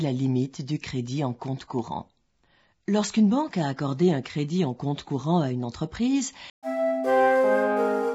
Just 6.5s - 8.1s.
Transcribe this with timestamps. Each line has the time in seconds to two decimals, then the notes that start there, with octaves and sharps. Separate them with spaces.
6.64 C4 E5
7.05 G4 C5
7.44 G#3
7.77 A#4